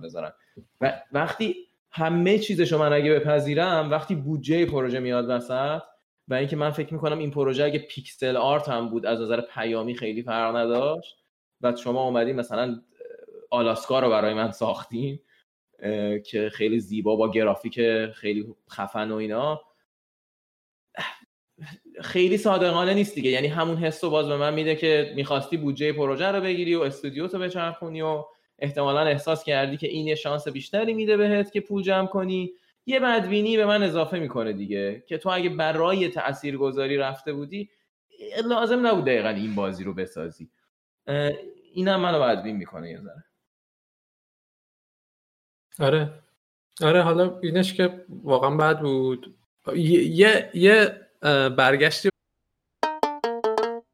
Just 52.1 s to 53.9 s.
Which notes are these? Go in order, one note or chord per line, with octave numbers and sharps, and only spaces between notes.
D#4
D4
A#3
A3
A3
A#3